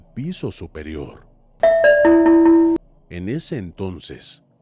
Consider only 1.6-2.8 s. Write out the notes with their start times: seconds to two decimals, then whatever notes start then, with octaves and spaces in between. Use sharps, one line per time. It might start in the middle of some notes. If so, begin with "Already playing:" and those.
1.63 E5
1.84 D5
2.05 E4
2.26 E4
2.46 E4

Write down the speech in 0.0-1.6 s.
piso superior.